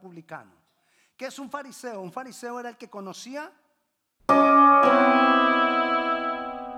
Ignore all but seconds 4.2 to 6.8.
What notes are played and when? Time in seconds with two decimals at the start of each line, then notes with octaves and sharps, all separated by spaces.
4.29 C#4 D#5 D6
4.83 B3 C4 E4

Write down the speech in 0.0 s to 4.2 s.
publicano. ¿Qué es un fariseo? Un fariseo era el que conocía